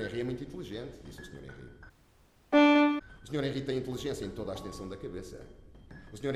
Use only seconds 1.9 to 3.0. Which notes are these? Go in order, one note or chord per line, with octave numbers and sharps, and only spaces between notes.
D4